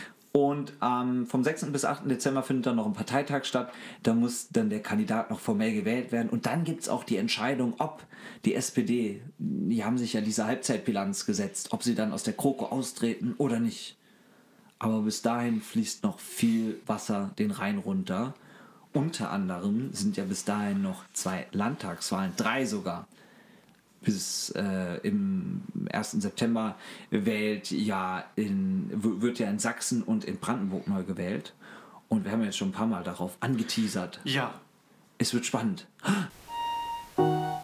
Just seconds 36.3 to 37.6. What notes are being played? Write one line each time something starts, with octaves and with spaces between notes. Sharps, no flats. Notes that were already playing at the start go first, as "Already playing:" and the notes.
A#5
D#3 F#4 F#5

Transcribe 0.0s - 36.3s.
Und ähm, vom 6. bis 8. Dezember findet dann noch ein Parteitag statt. Da muss dann der Kandidat noch formell gewählt werden. Und dann gibt es auch die Entscheidung, ob die SPD, die haben sich ja diese Halbzeitbilanz gesetzt, ob sie dann aus der Kroko austreten oder nicht. Aber bis dahin fließt noch viel Wasser den Rhein runter. Unter anderem sind ja bis dahin noch zwei Landtagswahlen, drei sogar. Bis äh, im 1. September wählt ja in, wird ja in Sachsen und in Brandenburg neu gewählt. Und wir haben jetzt schon ein paar Mal darauf angeteasert. Ja. Es wird spannend.